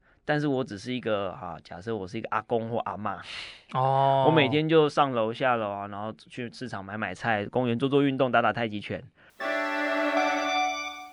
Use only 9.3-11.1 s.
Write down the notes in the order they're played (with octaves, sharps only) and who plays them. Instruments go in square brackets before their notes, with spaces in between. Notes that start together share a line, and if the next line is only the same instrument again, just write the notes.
[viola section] D4 E5 [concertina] G4 C#5 [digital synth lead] A6
[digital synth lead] F#5 [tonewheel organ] D6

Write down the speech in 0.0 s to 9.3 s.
但是我只是一个哈，假设我是一个阿公或阿妈，哦，我每天就上楼下楼啊，然后去市场买买菜，公园做做运动，打打太极拳。